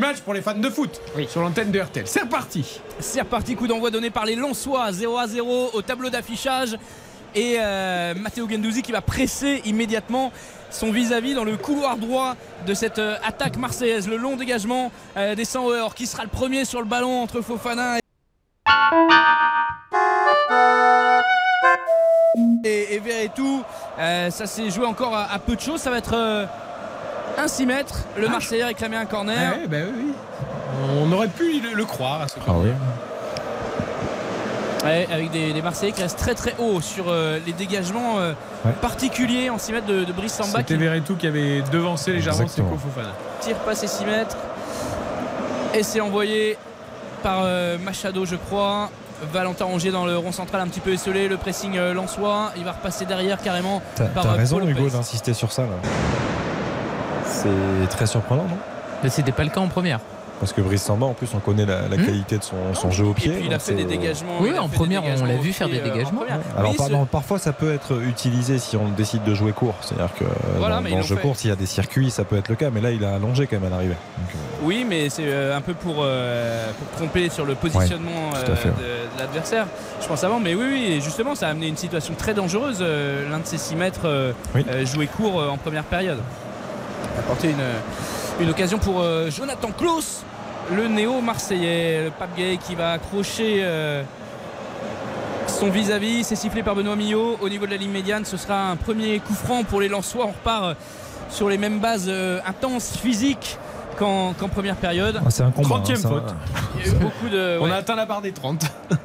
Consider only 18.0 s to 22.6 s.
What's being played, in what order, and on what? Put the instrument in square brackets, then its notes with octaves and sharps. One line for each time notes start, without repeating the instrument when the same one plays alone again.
[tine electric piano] A5 C#6 F6 F#6
E4
A#5 D6 D#6 F#6 G6 A6
[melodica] F4 F#4 G#4
[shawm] D5
[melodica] B3 A4 [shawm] F#5
[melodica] F4 C5
[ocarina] E5
A#3